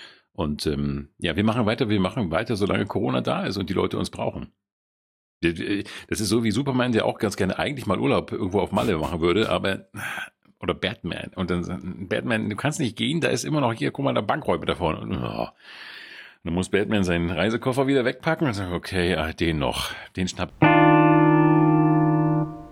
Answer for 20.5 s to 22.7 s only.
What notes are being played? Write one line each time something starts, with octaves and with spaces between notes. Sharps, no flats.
D#3 D4 F4